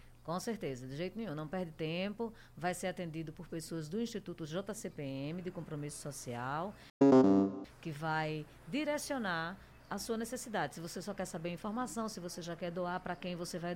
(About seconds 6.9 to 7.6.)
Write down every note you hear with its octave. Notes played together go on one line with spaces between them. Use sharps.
C#3
C3
G2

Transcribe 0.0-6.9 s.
Com certeza, de jeito nenhum, não perde tempo, vai ser atendido por pessoas do Instituto JCPM de Compromisso Social,